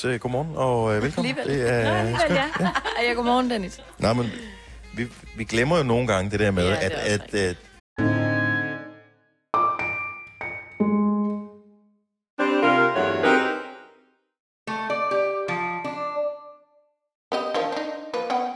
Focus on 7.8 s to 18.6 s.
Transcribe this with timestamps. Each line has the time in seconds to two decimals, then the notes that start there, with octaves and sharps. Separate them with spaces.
7.98 A2 D3 C4 D#4 G#5
9.54 D6
9.79 D7
10.41 C#7
10.80 G#3
12.39 G3 C4 D4
12.63 C3 F4 A#4
12.95 E2 G2 F#3 A3 F#4 C#5
13.23 C4 D#4 G4 G#4 A#4 B4
14.67 A3
14.90 D5
15.11 G4
15.48 F3
15.84 D4
17.32 B3 G4 D#5
17.54 D#3 F3 D4
17.72 D4 D#4
18.14 F3 A#3 B4
18.30 B3 F#5 G5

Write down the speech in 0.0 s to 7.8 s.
Øh, godmorgen og øh, velkommen. Alligevel. Det er, Alligevel, ja. ja, godmorgen, Dennis. Nå, men vi, vi glemmer jo nogle gange det der med, Ja, ja, det at, at, at